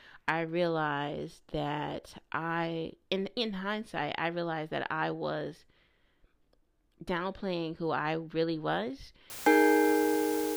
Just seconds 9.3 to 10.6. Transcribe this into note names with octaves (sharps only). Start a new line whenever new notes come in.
D#4 G#4 A#4 G#5 G6 C7